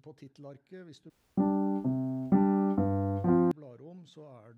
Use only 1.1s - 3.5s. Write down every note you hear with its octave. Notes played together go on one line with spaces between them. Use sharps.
G3 D4
C3
G3 D4
G2
F3 C4 F4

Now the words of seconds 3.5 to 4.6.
blar om, så er